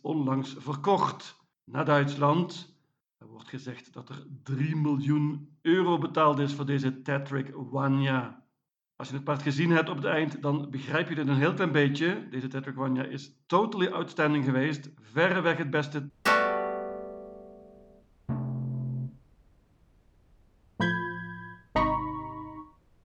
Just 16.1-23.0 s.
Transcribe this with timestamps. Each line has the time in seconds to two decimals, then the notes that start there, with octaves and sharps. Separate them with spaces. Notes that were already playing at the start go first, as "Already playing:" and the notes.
16.25 G3 A3 B3 F#4 G4
18.29 C3 A3 B3 D4
20.79 A2 F3 B5 G6 G#6
21.75 G#1 C3 D#4 A#5 B5 C#6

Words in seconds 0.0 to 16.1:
onlangs verkocht naar Duitsland. Er wordt gezegd dat er 3 miljoen euro betaald is voor deze Tetrik Wanya. Als je het paard gezien hebt op het eind, dan begrijp je dit een heel klein beetje. Deze Tetrik Wanya is totally outstanding geweest. Verreweg het beste